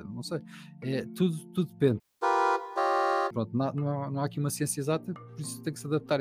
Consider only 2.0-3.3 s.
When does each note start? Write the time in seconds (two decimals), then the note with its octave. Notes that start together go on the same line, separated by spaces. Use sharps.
2.22 F4 G4 A#4 B4
2.77 F4 G4 C#5 D#5